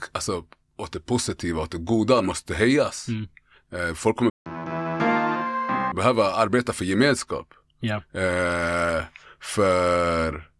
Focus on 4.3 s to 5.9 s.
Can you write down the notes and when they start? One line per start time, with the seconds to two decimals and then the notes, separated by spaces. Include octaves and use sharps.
4.46 E2
4.66 E2 E3
5.00 D#3 A#3 F4 A5
5.36 C5
5.69 C2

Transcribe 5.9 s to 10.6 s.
behöva arbeta för gemenskap. Ja. Eh, för,